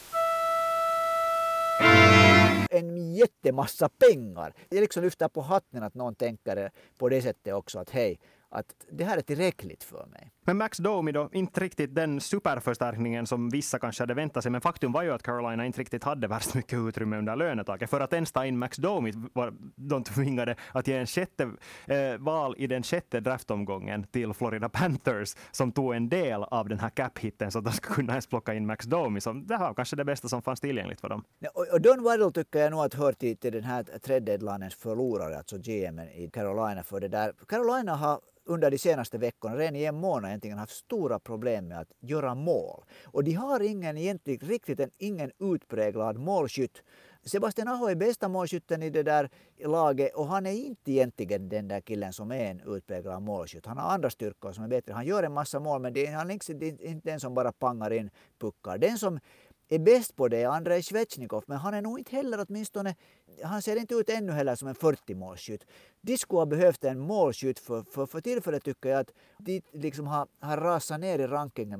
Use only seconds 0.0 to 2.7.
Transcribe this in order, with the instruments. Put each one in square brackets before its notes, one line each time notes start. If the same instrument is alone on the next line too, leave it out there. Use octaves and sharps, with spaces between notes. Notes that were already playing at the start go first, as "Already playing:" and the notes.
[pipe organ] E5
[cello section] G2 A#2 E4 [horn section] A3 F4